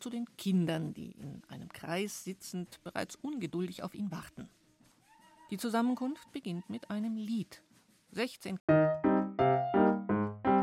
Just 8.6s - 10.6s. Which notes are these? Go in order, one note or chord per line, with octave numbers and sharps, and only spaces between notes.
D#3 D#5
G3 C4 D#4
C3 F5
G3 A#3 D#4
G#2
G3 C4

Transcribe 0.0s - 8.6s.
zu den Kindern, die in einem Kreis sitzend bereits ungeduldig auf ihn warten. Die Zusammenkunft beginnt mit einem Lied. 16